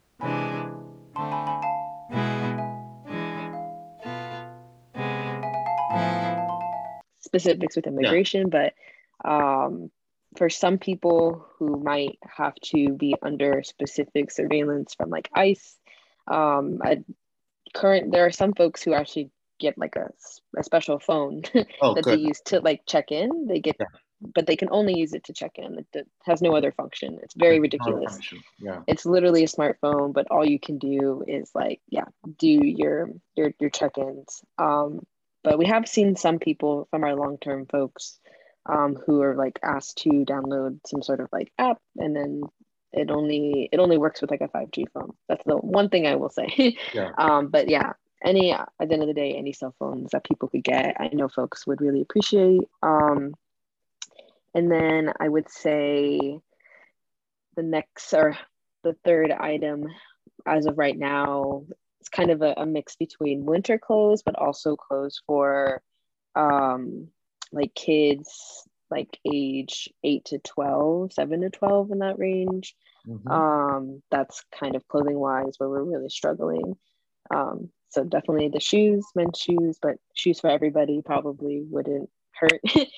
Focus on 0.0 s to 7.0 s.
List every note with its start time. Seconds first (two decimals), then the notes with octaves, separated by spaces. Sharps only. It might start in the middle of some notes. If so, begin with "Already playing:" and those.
0.21 C3 E3 G#3 D4 G#5 B5
1.16 D3 A3 C4 A5 C6
1.32 G#5 B5
1.47 G#5 B5
1.62 F5 A5
2.11 B2 G#3 B3 E4 G#4
2.58 E5 G#5
3.05 E3 G#3 D4
3.53 F5
4.00 B2 B3 F4 A4 E5
4.95 C3 G#3 B3
5.43 E5 G#5
5.54 E5 G#5
5.66 F5 A5
5.78 G#5 B5
5.89 A2 F3 B3 E4 A4 F5 A5
6.02 E5 G#5
6.13 F5
6.26 F5
6.37 F5 A5
6.49 A5 C6
6.61 F5 A5
6.73 E5 G#5
6.85 E5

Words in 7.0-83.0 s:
specifics with immigration, yeah. but um, for some people who might have to be under specific surveillance from like ICE, um, current there are some folks who actually get like a, a special phone oh, that good. they use to like check in. They get yeah but they can only use it to check in. It, has no other function. It's very ridiculous. Yeah. It's literally a smartphone, but all you can do is like, yeah, do your your your check-ins. Um, but we have seen some people from our long-term folks um, who are like asked to download some sort of like app, and then it only it only works with like a 5G phone. That's the one thing I will say. yeah. Um, but yeah, any at the end of the day, any cell phones that people could get, I know folks would really appreciate. Um, and then I would say the next or the third item as of right now it's kind of a, a mix between winter clothes but also clothes for um like kids like age 8 to 12 7 to 12 in that range mm-hmm. um that's kind of clothing wise where we're really struggling um so definitely the shoes men's shoes but shoes for everybody probably wouldn't hurt